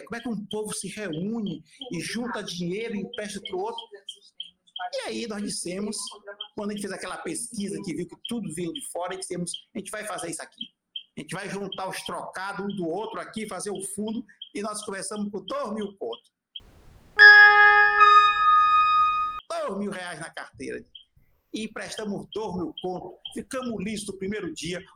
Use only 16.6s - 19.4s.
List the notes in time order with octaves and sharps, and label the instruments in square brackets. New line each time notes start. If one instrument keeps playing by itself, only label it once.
[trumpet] G#4 [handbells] G#6 A6
[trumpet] D#6
D#6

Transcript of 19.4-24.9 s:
2 mil reais na carteira e emprestamos dois mil contos. Ficamos listos no primeiro dia.